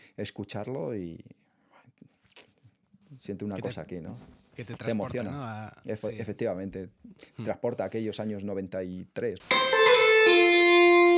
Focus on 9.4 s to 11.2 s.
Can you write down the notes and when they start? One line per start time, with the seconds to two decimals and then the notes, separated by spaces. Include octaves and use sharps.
9.52 C5
9.73 A4
9.86 B4
9.94 A4
10.26 F4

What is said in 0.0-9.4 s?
escucharlo y siente una cosa aquí, ¿no? Que te, te emociona. Efectivamente, hmm. transporta aquellos años 93,